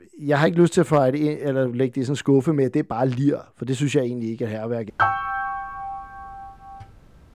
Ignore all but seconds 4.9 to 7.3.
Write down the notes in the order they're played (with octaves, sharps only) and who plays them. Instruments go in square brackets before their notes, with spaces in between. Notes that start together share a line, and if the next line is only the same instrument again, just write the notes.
[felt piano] G5 C#6 E6 G6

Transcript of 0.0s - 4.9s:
jeg har ikke lyst til at fejre det ind, eller lægge det i sådan en skuffe med, at det er bare lir, for det synes jeg egentlig ikke, at herværk